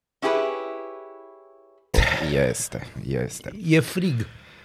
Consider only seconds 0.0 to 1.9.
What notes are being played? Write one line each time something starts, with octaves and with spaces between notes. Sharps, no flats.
C#4 E4 G4 G#4 B4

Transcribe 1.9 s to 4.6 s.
show. Este, este. E frig.